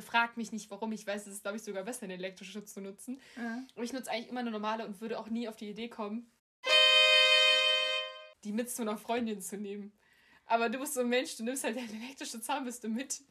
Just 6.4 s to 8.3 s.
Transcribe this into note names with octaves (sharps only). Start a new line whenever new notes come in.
C5 D#5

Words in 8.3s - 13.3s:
die mit zu einer Freundin zu nehmen. Aber du bist so ein Mensch, du nimmst halt deine elektrische Zahnbürste mit.